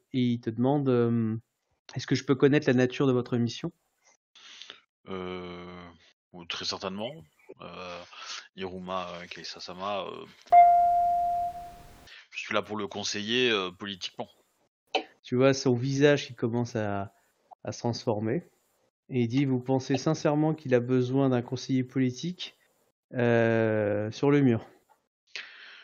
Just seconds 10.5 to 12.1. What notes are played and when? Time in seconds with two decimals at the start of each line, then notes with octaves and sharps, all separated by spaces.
10.52 F5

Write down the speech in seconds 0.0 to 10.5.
Et il te demande, est-ce que je peux connaître la nature de votre mission? Euh, très certainement. Euh, Hiruma euh, Keisa Sama, euh,